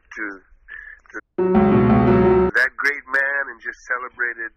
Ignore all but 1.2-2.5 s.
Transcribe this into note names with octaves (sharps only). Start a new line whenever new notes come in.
F#3
C#2
B2
C#2
F#3
F#3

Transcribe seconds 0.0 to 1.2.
to to